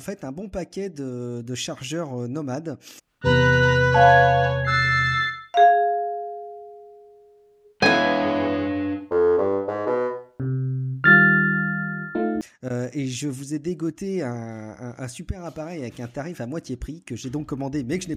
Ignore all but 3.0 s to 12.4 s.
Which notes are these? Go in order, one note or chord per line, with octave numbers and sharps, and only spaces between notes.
E2 C3 B4 A#5 F#6
C#5 F5 G#5 A5
E6 F#6 A6 C7
G#4 F5
E3 G#3 B3 D4 B4 C#5 F5 G#5
F2
G2
G#2
B2
C3
D#3 G3 F4 F6 A6
A3 D#4 F4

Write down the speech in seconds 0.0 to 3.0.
fait un bon paquet de, de chargeurs euh, nomades